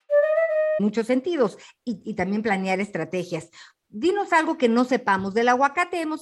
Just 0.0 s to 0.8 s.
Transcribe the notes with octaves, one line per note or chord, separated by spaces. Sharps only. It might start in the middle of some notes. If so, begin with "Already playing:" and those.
D5
D#5
E5
D#5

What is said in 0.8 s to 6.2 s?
muchos sentidos y, también planear estrategias. Dinos algo que no sepamos. Del aguacate hemos